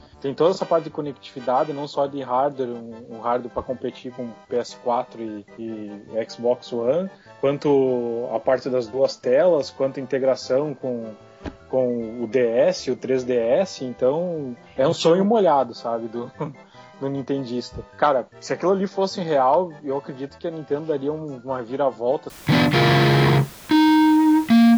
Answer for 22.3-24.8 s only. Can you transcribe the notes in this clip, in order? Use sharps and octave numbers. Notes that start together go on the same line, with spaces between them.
D3 E3 B3 D4
C#3 E3 G#3 F4 A#4
D#4
A#3